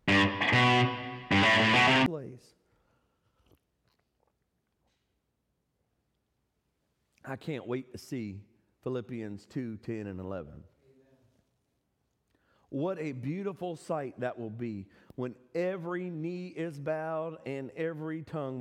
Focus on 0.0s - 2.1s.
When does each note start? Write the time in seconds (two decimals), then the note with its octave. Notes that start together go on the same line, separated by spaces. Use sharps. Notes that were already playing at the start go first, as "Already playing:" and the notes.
0.09 G2
0.53 B2
1.32 G2
1.42 A2
1.60 A2
1.73 B2
1.88 C3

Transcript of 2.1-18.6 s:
place. I can't wait to see Philippians 2 10 and 11. What a beautiful sight that will be when every knee is bowed and every tongue